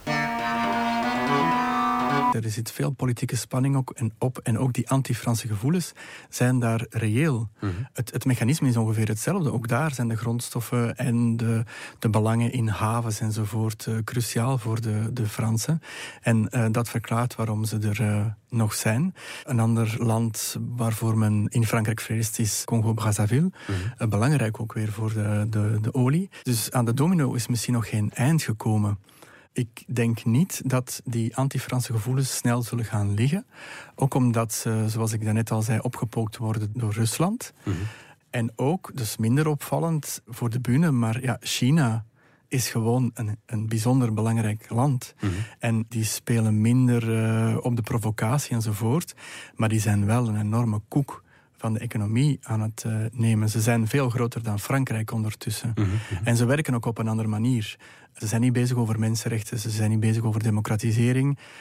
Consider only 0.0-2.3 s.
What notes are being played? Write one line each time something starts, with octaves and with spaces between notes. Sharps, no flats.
D3 A#3
A#2
A#2
G2
A#2
A#2 B3
B2
C#3
E3
A#2
B2
C#3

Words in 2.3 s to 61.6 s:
Er zit veel politieke spanning ook en op. En ook die anti-Franse gevoelens zijn daar reëel. Mhm. het, het mechanisme is ongeveer hetzelfde. Ook daar zijn de grondstoffen en de, de belangen in havens enzovoort uh, cruciaal voor de, de Fransen. En uh, dat verklaart waarom ze er uh, nog zijn. Een ander land waarvoor men in Frankrijk vreest is Congo-Brazzaville. Mm Belangrijk ook weer voor de, de, de olie. Dus aan de domino is misschien nog geen eind gekomen. Ik denk niet dat die anti-Franse gevoelens snel zullen gaan liggen. Ook omdat ze, zoals ik daarnet al zei, opgepookt worden door Rusland. Mhm. En ook, dus minder opvallend voor de bühne, maar ja, China is gewoon een, een bijzonder belangrijk land. Mhm. En die spelen minder uh, op de provocatie enzovoort. Maar die zijn wel een enorme koek van de economie aan het uh, nemen. Ze zijn veel groter dan Frankrijk ondertussen. Mhm, mhm. En ze werken ook op een andere manier. Ze zijn niet bezig over mensenrechten, ze zijn niet bezig over democratisering.